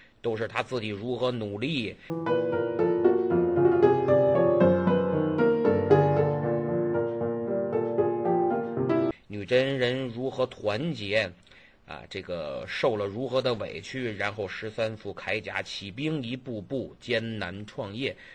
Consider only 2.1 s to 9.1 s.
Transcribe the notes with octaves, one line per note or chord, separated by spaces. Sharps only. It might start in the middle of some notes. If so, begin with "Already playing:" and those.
Already playing: E3
A#2 B4
A#2 A#4
F3 A4
A#3 F#4
F2 F4
C#3 F4
F#4
F4
C3 G#4
C3 D5
F3 C#5
F#2 C5
F#2 B4
D#3
A#3 A#4
G2 A4
D3 G#4
A#2 A4
A#2
F3
A#2 A#4
A#2
G3
A#2 A4
A#2 G#4
F3 G4
A#3 F4
C3
E4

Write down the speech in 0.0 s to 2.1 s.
都是他自己如何努力，